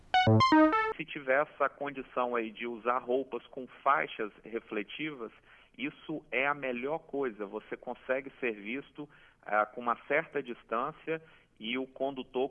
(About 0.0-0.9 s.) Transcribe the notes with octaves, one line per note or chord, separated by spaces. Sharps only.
F#5
A2
C6
D#4
A4